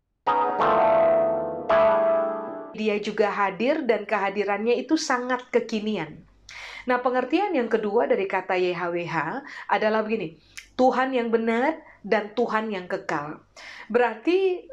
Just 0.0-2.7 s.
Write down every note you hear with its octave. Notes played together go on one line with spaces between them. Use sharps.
B3 C#4 D#4 G#4 B4 A#5
E2 D3 D#3 F3 A3
G3 A3 D4 E4 G#4 E5